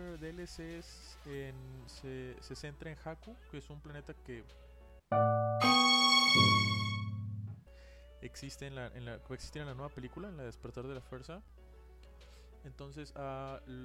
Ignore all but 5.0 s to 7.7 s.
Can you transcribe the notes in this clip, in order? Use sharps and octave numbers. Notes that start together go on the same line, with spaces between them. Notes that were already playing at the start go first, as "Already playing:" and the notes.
A2 D5 F#5
B3 G5 C#6 D#6
F2 G#2 B2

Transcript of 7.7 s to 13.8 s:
existe en la, en la, en la nueva película, en la Despertar de la Fuerza. Entonces, ah,